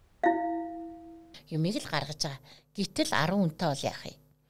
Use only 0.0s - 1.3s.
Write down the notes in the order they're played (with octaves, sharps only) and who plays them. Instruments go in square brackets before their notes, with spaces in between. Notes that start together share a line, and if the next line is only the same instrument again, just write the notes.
[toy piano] E4 F5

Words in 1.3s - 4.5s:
юмыг л гаргаж байгаа. Гэтэл 10 үнэтэй бол яах юм?